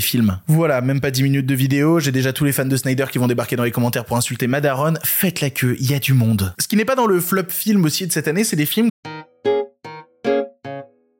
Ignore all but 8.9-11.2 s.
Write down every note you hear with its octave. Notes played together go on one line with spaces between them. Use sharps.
D#3
A#3 C#4 G#4
D#3
A#3 C#4 G#4
C#3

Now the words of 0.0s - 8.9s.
film. Voilà, même pas 10 minutes de vidéo, j'ai déjà tous les fans de Snyder qui vont débarquer dans les commentaires pour insulter Madaron. Faites la queue, il y a du monde. Ce qui n'est pas dans le flop film aussi de cette année, c'est des films